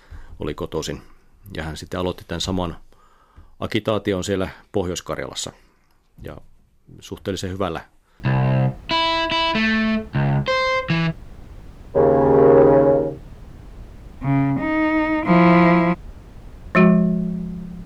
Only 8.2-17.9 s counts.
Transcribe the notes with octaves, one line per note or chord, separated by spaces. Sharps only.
C2
E4
E4
A3
C#2
C5
E3
D#2 C#3
C#3
D#4
F3 E4
F3 G#3 F#4